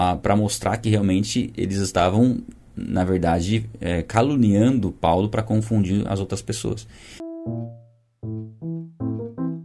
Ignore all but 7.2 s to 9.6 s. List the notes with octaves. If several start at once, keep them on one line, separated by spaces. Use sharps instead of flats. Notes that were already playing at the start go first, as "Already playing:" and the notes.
Already playing: E4
A#2
A2
E3
A2 C4
A#3
E3 C4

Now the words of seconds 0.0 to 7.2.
para mostrar que realmente eles estavam, na verdade, é, caluniando Paulo para confundir as outras pessoas.